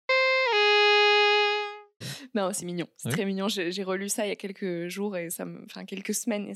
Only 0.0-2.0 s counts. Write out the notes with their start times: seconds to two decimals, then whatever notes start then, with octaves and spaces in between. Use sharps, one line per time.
0.09 C5
0.47 A#4
0.53 G#4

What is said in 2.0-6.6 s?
Non, c'est mignon, c'est très mignon. J'ai relu ça il y a quelques jours et ça me, enfin quelques semaines et